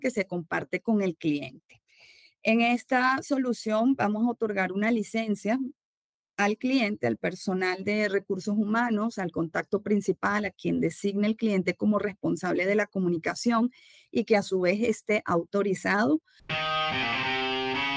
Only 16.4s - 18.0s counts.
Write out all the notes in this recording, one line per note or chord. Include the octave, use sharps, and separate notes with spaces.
D#3
C3
A#2
C3
C3
C#3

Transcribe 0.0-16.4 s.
que se comparte con el cliente. En esta solución vamos a otorgar una licencia al cliente, al personal de recursos humanos, al contacto principal, a quien designa el cliente como responsable de la comunicación y que a su vez esté autorizado